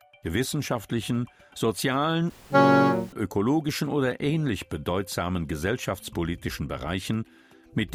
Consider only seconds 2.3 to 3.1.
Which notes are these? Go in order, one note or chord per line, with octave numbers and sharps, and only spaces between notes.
A#2 C#3 F#3 C#4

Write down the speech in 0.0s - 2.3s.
wissenschaftlichen, sozialen,